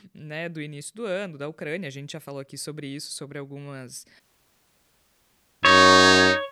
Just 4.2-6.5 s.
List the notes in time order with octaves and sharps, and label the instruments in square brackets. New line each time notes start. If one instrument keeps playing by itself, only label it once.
[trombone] F#2 [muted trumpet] D#4 [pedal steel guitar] C#5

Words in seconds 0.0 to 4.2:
né, do início do ano, da Ucrânia, a gente já falou aqui sobre isso, sobre algumas,